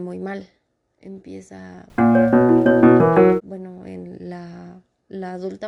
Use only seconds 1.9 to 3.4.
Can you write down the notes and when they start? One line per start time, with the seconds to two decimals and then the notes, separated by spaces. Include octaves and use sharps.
1.98 A#2 F#5
2.15 C#5
2.32 B2 C#5
2.49 E4
2.66 B2 C#5
2.83 B2 E4
3.00 E3 A#4
3.16 F#3 A#4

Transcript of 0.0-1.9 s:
muy mal empieza,